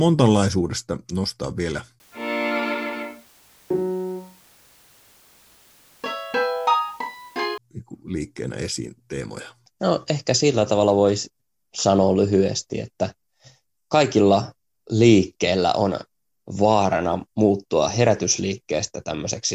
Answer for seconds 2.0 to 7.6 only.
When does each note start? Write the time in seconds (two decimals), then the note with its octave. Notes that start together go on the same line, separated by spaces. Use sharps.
2.16 A#3 D4 F4 A4 A#4
3.70 F#3
6.04 C#5 E5
6.34 B4 E5 G5 G#5
6.67 G#5 A#5 D#6
7.00 B5
7.36 F4 G#4 G#5 C6